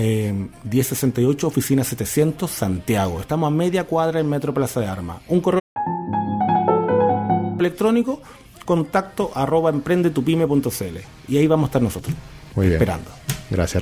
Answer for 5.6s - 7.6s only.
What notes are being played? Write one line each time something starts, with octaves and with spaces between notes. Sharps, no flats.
G#5
F3 A5
G#2
G#5
G#2
F#5
F3 G#5
F#5
F3 A4
G#2 B4
G#5
G#2 F#5
F3 F#5